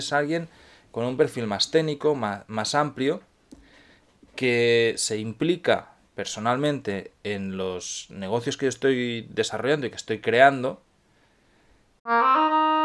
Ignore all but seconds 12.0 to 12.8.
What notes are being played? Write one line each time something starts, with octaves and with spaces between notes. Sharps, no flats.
A#3
C4
D#4
D#4